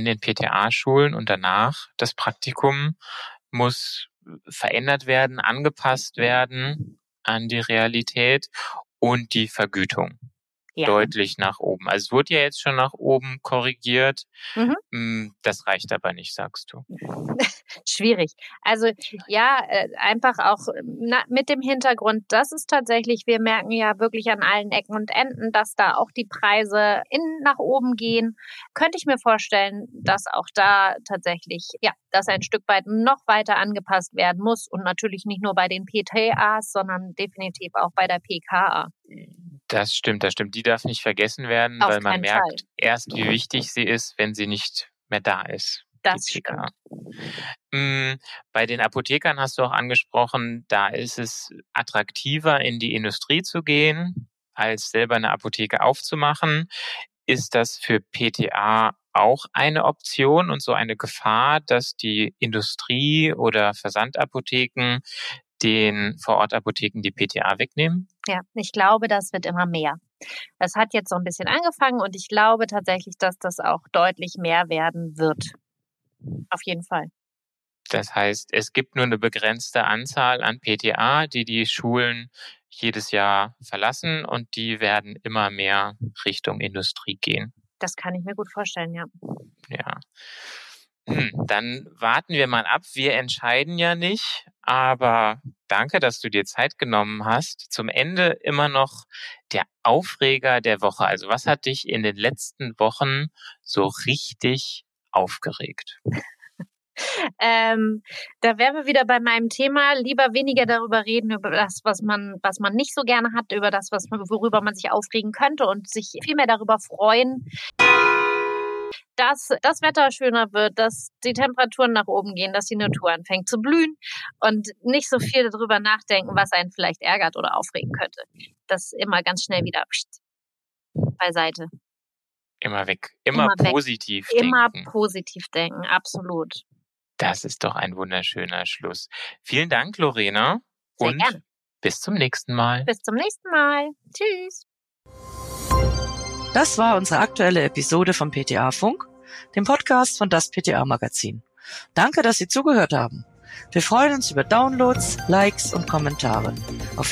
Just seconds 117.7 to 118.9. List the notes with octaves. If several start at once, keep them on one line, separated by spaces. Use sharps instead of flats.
F4 G#4 B4 G#5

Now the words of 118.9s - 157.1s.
dass das Wetter schöner wird, dass die Temperaturen nach oben gehen, dass die Natur anfängt zu blühen und nicht so viel darüber nachdenken, was einen vielleicht ärgert oder aufregen könnte. Das immer ganz schnell wieder beiseite. Immer weg. Immer, immer positiv weg. denken. Immer positiv denken, absolut. Das ist doch ein wunderschöner Schluss. Vielen Dank, Lorena. Sehr und gerne. bis zum nächsten Mal. Bis zum nächsten Mal. Tschüss. Das war unsere aktuelle Episode vom PTA Funk, dem Podcast von das PTA Magazin. Danke, dass Sie zugehört haben. Wir freuen uns über Downloads, Likes und Kommentare. Auf